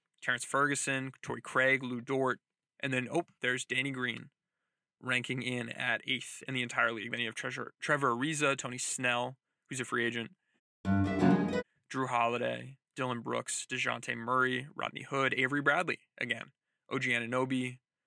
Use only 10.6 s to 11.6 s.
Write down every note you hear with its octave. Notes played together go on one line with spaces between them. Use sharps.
G2
D4 D#5 E5
C#3 F3 A#3 C#4 D4 F#4
G#3
B4 D#5